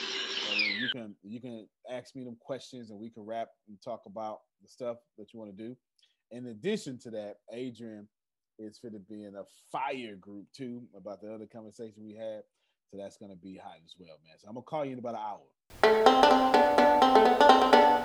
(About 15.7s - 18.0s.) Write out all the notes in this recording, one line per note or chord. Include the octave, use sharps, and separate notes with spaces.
A3
C4
D4
C4
B3 D4
B3 D4
C4
A3
B3
D4
C4
C4
B3 D4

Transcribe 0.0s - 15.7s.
And you can you can ask me them questions, and we can wrap and talk about the stuff that you want to do. In addition to that, Adrian is fit to be in a fire group too about the other conversation we had. So that's gonna be hot as well, man. So I'm gonna call you in about an hour.